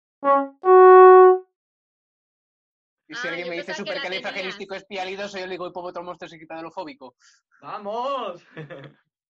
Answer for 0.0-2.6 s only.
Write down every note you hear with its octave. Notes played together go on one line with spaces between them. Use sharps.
C#4
F#4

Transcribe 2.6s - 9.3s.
Y si Ah, alguien me dice supercalifragilístico espialidoso, yo le digo hipopotomonstros esquipedalofóbico. ¡Vamos!